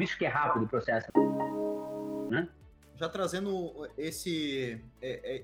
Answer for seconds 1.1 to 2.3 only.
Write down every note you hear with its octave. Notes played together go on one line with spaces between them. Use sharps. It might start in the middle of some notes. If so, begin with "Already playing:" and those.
C#3 G#3 D#4 A#5
A#5